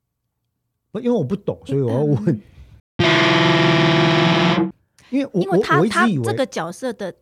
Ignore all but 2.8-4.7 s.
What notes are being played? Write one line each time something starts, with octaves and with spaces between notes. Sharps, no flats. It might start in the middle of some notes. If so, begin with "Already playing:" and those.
F3 E4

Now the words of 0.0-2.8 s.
不，因为我不懂，所以我要问。